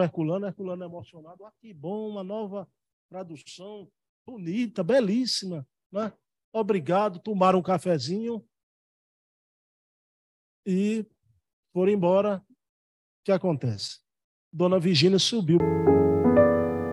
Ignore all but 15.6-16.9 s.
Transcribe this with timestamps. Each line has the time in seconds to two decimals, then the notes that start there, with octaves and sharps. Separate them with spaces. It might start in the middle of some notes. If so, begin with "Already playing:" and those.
Already playing: F#2 E3 G#4 A4
15.86 F#2 G#4
16.24 B3
16.37 D5